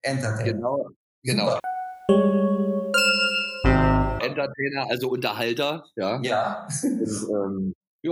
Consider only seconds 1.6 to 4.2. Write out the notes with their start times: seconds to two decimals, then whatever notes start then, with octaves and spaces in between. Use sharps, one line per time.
1.64 F#5
2.09 G3 G#3 C#5
2.94 C5 F6 E7
3.64 G#1 C3